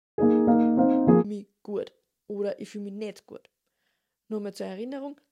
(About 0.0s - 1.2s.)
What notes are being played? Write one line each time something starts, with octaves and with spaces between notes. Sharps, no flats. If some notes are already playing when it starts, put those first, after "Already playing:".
A#3 D#4 G#4
A#3 D#4 A#4 F5
C4 D#4 C5 F5
F3 A#3 G#4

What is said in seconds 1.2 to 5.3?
mich gut oder ich fühle mich nicht gut. Nur mal zur Erinnerung,